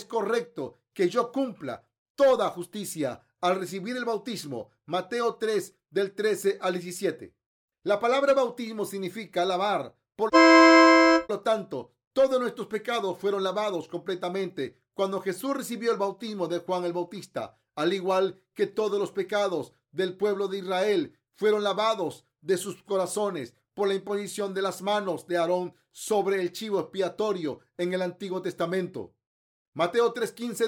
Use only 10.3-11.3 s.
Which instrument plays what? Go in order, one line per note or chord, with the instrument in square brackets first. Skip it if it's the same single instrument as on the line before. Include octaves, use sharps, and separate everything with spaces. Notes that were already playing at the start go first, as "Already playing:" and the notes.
[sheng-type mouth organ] E4 C5 C6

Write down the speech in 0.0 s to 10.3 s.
correcto que yo cumpla toda justicia al recibir el bautismo. Mateo 3 del 13 al 17. La palabra bautismo significa lavar. Por